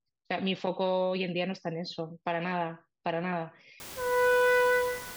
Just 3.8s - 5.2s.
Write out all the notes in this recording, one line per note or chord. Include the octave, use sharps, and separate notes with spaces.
B4